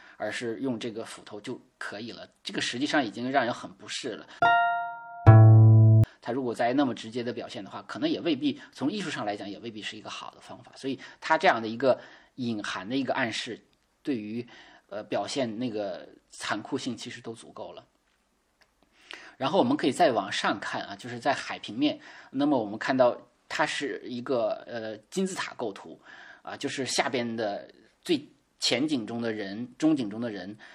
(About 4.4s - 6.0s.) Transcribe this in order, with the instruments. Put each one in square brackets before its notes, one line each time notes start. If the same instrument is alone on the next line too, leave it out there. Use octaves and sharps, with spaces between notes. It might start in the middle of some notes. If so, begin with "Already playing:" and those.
[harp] F5 A#5
A2